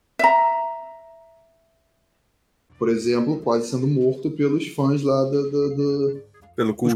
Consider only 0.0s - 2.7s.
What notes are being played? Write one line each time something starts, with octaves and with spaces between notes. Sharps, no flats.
E5 A#5